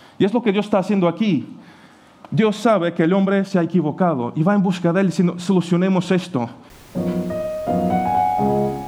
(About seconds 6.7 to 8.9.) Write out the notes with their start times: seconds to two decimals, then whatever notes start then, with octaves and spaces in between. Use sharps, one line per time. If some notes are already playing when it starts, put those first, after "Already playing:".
6.95 F#2 F3 B3 D#4 C#5
7.30 D#5
7.67 F#2 F3 B3 D#4 F5
7.90 F#5
8.05 G#5
8.15 F#5
8.38 C#2 C#3 G#3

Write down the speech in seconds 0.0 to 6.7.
Y es lo que Dios está haciendo aquí. Dios sabe que el hombre se ha equivocado y va en busca de Él. No, solucionemos esto,